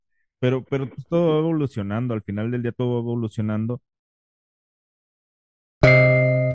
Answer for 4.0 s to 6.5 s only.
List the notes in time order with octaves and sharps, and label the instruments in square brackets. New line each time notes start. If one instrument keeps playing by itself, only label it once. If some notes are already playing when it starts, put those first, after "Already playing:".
[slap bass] C3 [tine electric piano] D#5 C7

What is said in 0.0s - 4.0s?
pero, pero pues todo va evolucionando, al final del día todo va evolucionando